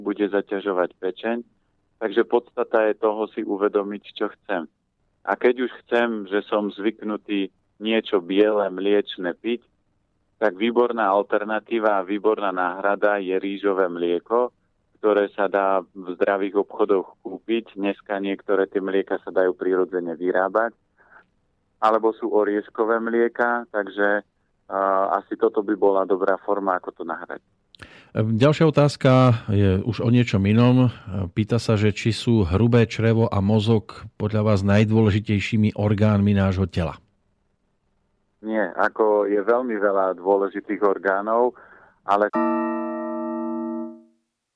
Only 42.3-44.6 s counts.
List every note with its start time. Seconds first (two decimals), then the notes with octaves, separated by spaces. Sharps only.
42.33 A#3 E4 D#5 A5 D6 E6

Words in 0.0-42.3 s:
bude zaťažovať pečeň. Takže podstata je toho si uvedomiť, čo chcem. A keď už chcem, že som zvyknutý niečo biele, mliečne piť, tak výborná alternatíva a výborná náhrada je rýžové mlieko, ktoré sa dá v zdravých obchodoch kúpiť. Dneska niektoré tie mlieka sa dajú prirodzene vyrábať. Alebo sú orieškové mlieka, takže asi toto by bola dobrá forma, ako to nahrať. Ďalšia otázka je už o niečom inom. Pýta sa, že či sú hrubé črevo a mozog podľa vás najdôležitejšími orgánmi nášho tela. Nie, ako je veľmi veľa dôležitých orgánov, ale